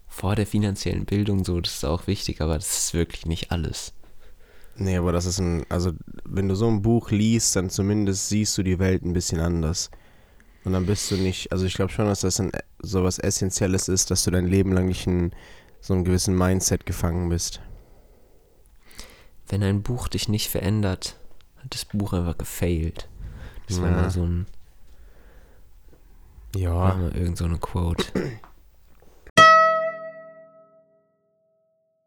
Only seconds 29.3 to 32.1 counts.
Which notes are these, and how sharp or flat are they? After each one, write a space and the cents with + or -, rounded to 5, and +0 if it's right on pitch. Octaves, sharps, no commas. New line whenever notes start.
E5 -35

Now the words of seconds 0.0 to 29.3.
vor der finanziellen Bildung so, das ist auch wichtig, aber das ist wirklich nicht alles. Nee, aber das ist ein, also wenn du so ein Buch liest, dann zumindest siehst du die Welt ein bisschen anders. Und dann bist du nicht, also ich glaube schon, dass das ein, sowas Essentielles ist, dass du dein Leben lang nicht in so einem gewissen Mindset gefangen bist. Wenn ein Buch dich nicht verändert, hat das Buch einfach gefailt. Das war Ja. mal so ein, war Ja, mal irgend so eine Quote.